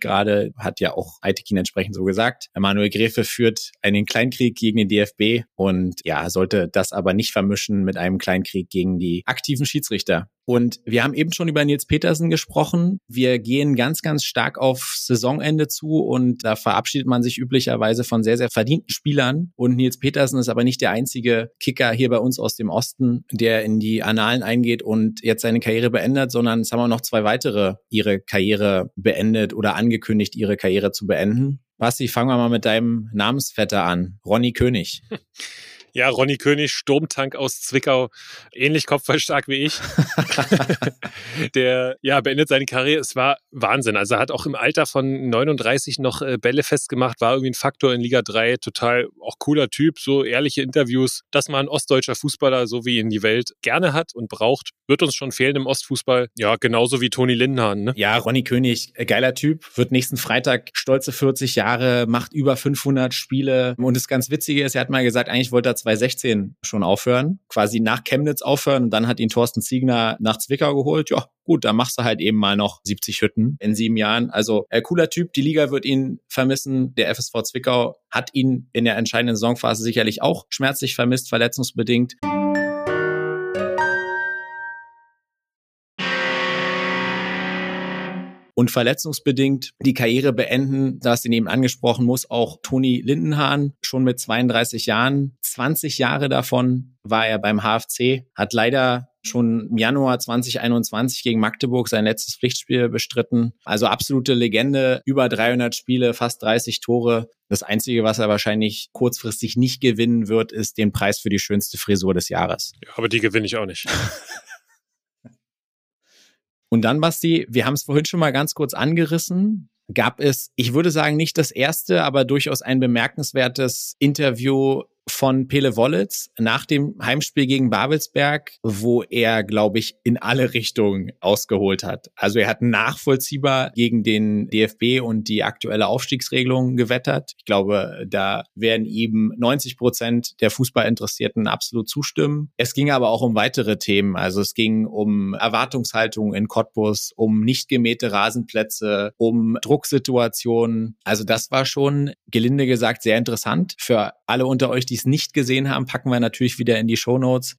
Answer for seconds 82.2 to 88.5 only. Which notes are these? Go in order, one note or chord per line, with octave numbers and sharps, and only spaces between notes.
D4
A6
D#3 F#4 F#6
C#5 D#5
A#5 G6
F#3 C4